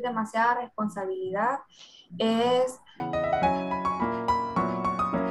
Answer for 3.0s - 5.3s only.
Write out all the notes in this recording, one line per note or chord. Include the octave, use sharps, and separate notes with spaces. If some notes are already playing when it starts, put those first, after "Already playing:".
Already playing: C#3 E3 B3 F#5
D#5
E5
F#5
F#3 C#4 E4 G#5
B5
C#6
A#2 A#3 E4 B5
B5
A#2 F#3 B3 E4 C#6
C#6
D#6
F#3 A#3 C#4 E4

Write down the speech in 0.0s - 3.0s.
demasiada responsabilidad, es